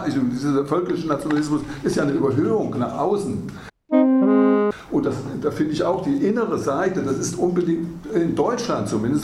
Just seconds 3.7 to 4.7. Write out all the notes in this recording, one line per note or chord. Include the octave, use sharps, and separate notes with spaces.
C4 D#4
G3
G#3